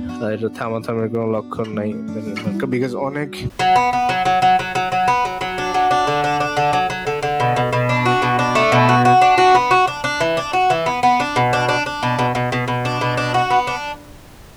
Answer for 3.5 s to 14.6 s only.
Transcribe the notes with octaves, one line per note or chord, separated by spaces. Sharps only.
F#3
B3
B3
F#3
F#3
F#3
F#3
F#3
F#3
B3
F#3
F#3
D4
F#3
D4
D3
D4
D4
D3
F#3
F#3
D3
D3
B2
B2
B2
D4
F#4
B2
D4
A3
B2
F#4
F#4
D4
F#4
B3
F#4
D4
D4
E3
D4
F#4
E3
B3
B3
D4
B2
D4
D4
D4
B2
B2
B2
B2
B2
D4
B2
D4
F#4
B3
D4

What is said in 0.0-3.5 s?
এটা থামা থামাথামের কোনো লক্ষণ নাই। বিকজ অনেক